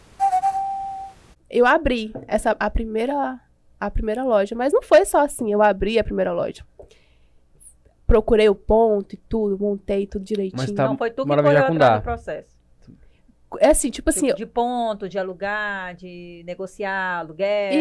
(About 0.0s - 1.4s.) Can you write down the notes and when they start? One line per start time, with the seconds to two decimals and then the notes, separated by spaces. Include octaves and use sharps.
0.20 G5
0.31 F#5
0.42 G5
0.53 G5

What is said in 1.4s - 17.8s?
Eu abri essa a primeira a primeira loja, mas não foi só assim, eu abri a primeira loja. Procurei o ponto e tudo, montei tudo direitinho. Mas tá- Não, foi tu que com atrás do processo. É assim, tipo assim, de ponto, de alugar, de negociar aluguel.